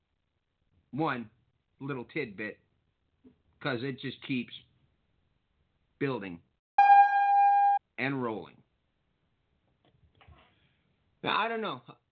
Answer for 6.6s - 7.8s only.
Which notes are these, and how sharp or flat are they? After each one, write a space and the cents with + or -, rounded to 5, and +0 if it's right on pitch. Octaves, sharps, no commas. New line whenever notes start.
G5 +45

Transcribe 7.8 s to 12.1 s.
and rolling. Now, I don't know.